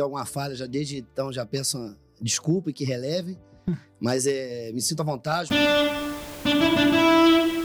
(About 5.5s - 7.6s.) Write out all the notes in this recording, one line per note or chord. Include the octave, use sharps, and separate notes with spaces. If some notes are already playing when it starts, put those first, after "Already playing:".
D4
D4
E4
D4
E4